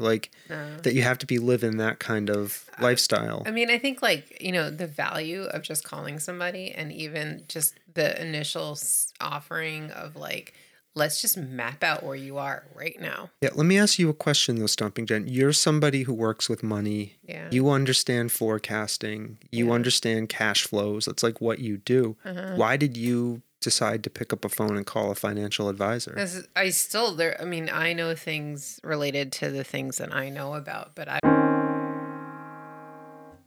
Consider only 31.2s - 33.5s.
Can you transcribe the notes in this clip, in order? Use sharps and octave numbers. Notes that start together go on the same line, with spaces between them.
D#3 C4 C#4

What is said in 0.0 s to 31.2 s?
Like No. that you have to be living that kind of lifestyle. I mean, I think like, you know, the value of just calling somebody and even just the initial offering of like, let's just map out where you are right now. Yeah, let me ask you a question though, Stomping Jen. You're somebody who works with money. Yeah. You understand forecasting. You Yeah. understand cash flows. That's like what you do. Uh-huh. Why did you decide to pick up a phone and call a financial advisor? Because I still there. I mean, I know things related to the things that I know about, but I